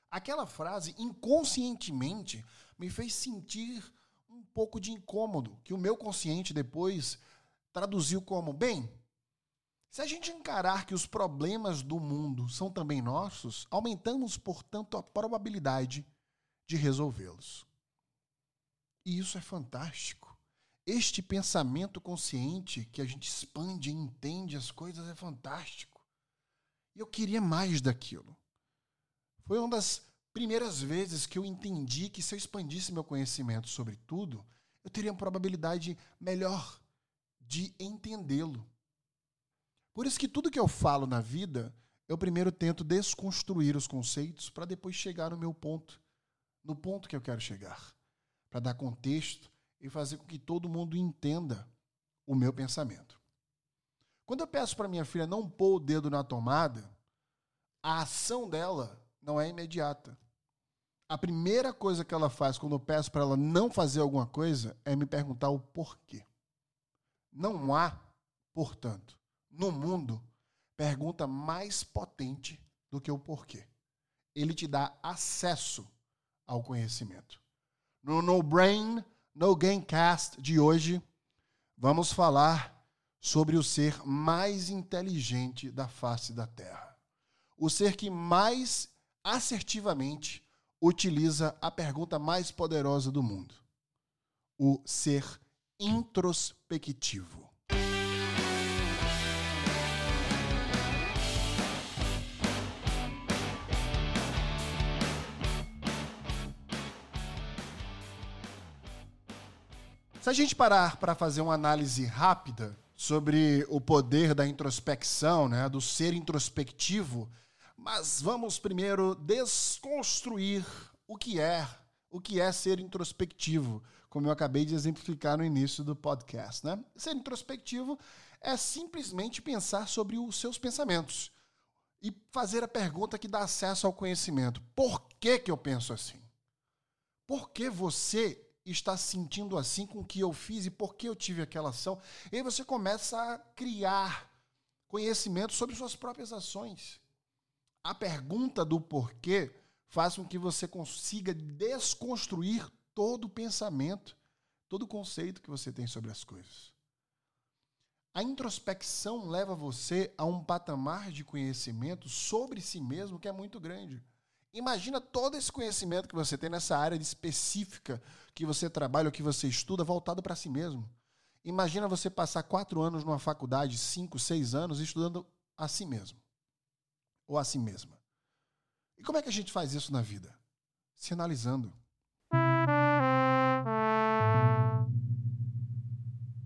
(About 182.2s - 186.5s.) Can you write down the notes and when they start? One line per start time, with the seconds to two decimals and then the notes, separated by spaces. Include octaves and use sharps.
182.33 C3 E4
182.67 D4
183.00 C4
183.67 A3
184.20 A2
184.34 B2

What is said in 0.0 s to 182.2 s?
Aquela frase inconscientemente me fez sentir um pouco de incômodo, que o meu consciente depois traduziu como: bem, se a gente encarar que os problemas do mundo são também nossos, aumentamos, portanto, a probabilidade de resolvê-los. E isso é fantástico. Este pensamento consciente que a gente expande e entende as coisas é fantástico. E eu queria mais daquilo. Foi uma das primeiras vezes que eu entendi que se eu expandisse meu conhecimento sobre tudo, eu teria uma probabilidade melhor de entendê-lo. Por isso que tudo que eu falo na vida, eu primeiro tento desconstruir os conceitos para depois chegar no meu ponto, no ponto que eu quero chegar, para dar contexto e fazer com que todo mundo entenda o meu pensamento. Quando eu peço para minha filha não pôr o dedo na tomada, a ação dela não é imediata. A primeira coisa que ela faz quando eu peço para ela não fazer alguma coisa é me perguntar o porquê. Não há, portanto, no mundo pergunta mais potente do que o porquê. Ele te dá acesso ao conhecimento. No No Brain, No Gamecast de hoje, vamos falar sobre o ser mais inteligente da face da Terra. O ser que mais assertivamente utiliza a pergunta mais poderosa do mundo: o ser introspectivo. Se a gente parar para fazer uma análise rápida sobre o poder da introspecção, né, do ser introspectivo, mas vamos primeiro desconstruir o que é, o que é ser introspectivo, como eu acabei de exemplificar no início do podcast, né? Ser introspectivo é simplesmente pensar sobre os seus pensamentos e fazer a pergunta que dá acesso ao conhecimento. Por que que eu penso assim? Por que você está sentindo assim com o que eu fiz e por que eu tive aquela ação. E aí você começa a criar conhecimento sobre suas próprias ações. A pergunta do porquê faz com que você consiga desconstruir todo o pensamento, todo o conceito que você tem sobre as coisas. A introspecção leva você a um patamar de conhecimento sobre si mesmo que é muito grande. Imagina todo esse conhecimento que você tem nessa área específica que você trabalha ou que você estuda voltado para si mesmo. Imagina você passar quatro anos numa faculdade, cinco, seis anos, estudando a si mesmo. Ou a si mesma. E como é que a gente faz isso na vida? Se analisando.